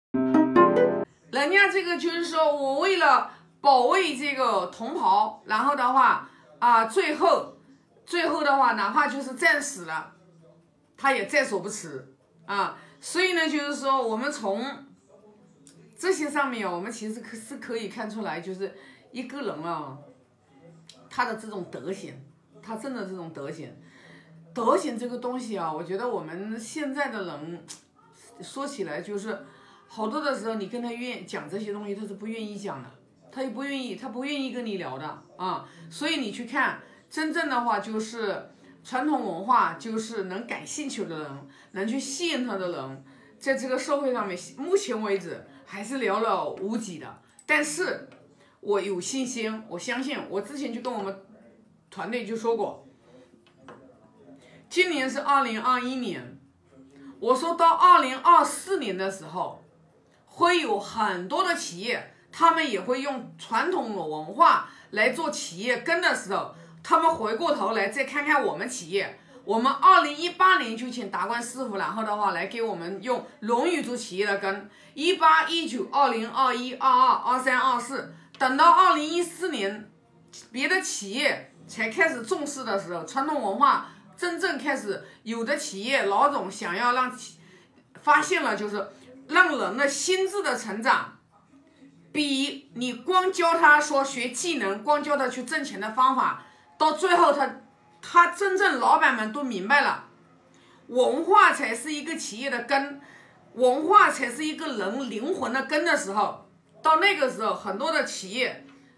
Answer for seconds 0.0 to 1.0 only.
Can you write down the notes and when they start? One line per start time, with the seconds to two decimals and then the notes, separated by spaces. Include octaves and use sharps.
0.14 C3
0.34 D#4
0.55 F3 G#3 D4 F4 G4
0.76 B4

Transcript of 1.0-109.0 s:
人家这个就是说我为了保卫这个同袍，然后的话啊，最后最后的话，哪怕就是战死了，他也在所不辞啊。所以呢，就是说我们从这些上面，我们其实可是可以看出来，就是一个人啊。他的这种德行，他真的这种德行，德行这个东西啊，我觉得我们现在的人说起来就是好多的时候，你跟他愿讲这些东西，他是不愿意讲的，他也不愿意，他不愿意跟你聊的啊。所以你去看，真正的话就是传统文化，就是能感兴趣的人，能去吸引他的人，在这个社会上面，目前为止还是寥寥无几的。但是。我有信心，我相信。我之前就跟我们团队就说过，今年是二零二一年，我说到二零二四年的时候，会有很多的企业，他们也会用传统的文化来做企业根的时候，他们回过头来再看看我们企业。我们二零一八年就请达观师傅，然后的话来给我们用《龙语》做企业的根，一八一九二零二一二二二三二四。等到二零一四年，别的企业才开始重视的时候，传统文化真正开始，有的企业老总想要让发现了，就是让人的心智的成长，比你光教他说学技能，光教他去挣钱的方法，到最后他他真正老板们都明白了，文化才是一个企业的根，文化才是一个人灵魂的根的时候。到那个时候，很多的企业，